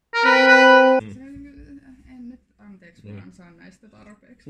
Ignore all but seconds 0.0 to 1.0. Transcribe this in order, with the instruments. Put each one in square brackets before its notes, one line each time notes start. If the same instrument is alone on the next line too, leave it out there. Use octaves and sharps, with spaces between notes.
[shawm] A#4
[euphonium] C4 [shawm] B4
[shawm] B4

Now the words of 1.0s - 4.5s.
Mm. Se on niin kuin, en nyt anteeksi, vaan saa näistä tarpeeksi.